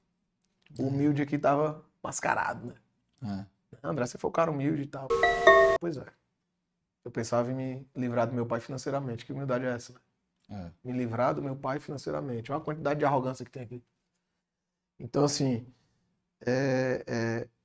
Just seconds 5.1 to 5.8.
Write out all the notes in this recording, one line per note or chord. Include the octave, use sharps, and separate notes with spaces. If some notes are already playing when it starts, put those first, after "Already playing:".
Already playing: G4 A#4
F5
G4 E5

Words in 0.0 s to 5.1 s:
O humilde aqui tava mascarado, né? É. André, você foi um cara humilde e tal.